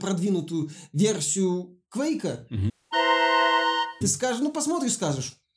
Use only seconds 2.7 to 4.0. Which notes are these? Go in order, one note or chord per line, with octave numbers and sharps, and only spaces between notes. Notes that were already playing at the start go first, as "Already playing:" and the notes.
E4 B4 C5 E5 A5 A#5 C6 F#6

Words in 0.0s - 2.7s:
продвинутую версию Quake, угу.